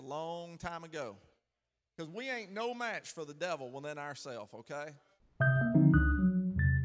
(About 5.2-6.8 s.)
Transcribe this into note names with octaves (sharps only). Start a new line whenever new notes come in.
C3 E5 D#6 G6
A#3 E5
D3 D#3 F3 C4 D#4
C#2 D4 D#6 F#6
F3 F#3
E2 C3 A6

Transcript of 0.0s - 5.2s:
long time ago. Because we ain't no match for the devil within ourselves, okay?